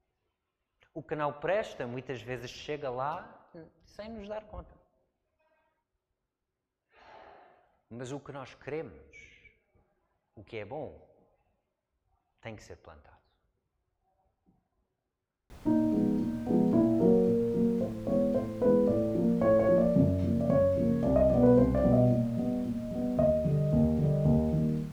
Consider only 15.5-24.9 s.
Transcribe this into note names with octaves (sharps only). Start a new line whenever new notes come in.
A#2 D#4
F3 G#3 B3
A#2
F3 G#3 B3
A#2 E4
F#3 A#3 A#4
A#2
F#3 A#3
A2 C5
E3 G#3 B3 C#5
A2 C5
E3 G#3 B3 B4
A2 D5
F3 A#3
A2 C#5
C#5
F3 A#3
D5
F#2
C#3 F3 A#3
D5
F#2 C#5
C#3 F3 A#3
C2 D5
D#5
B2 G3 B3 D5
B4
C2 C5
D5
B2 G3 B3
D#5
A#2
G3 B3
A#2
G3 B3
D#2 D#5
D3 G3
D#2
D3
G3
D#2
D#3 G3 A#3